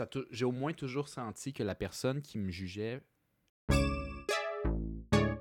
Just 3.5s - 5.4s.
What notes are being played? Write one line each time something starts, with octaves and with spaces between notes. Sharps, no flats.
G#1 C#2 C#5 D6 E7
G#4 D5 E5
A1
D2 A2 G#3 G#4 C#5 D5